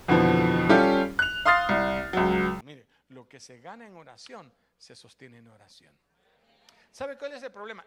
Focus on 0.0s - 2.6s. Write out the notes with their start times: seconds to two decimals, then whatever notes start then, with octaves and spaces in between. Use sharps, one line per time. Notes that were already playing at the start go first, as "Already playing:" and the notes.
0.08 F2 B2 D3 E3 F3
0.69 G3 C#4 F4 G4 A4
1.19 F#6 F7
1.45 F5 C6 D#6 F6 A6 C7
1.69 C2
2.13 C#2 F#3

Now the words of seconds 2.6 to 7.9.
Mire, lo que se gana en oración se sostiene en oración. ¿Sabe cuál es el problema?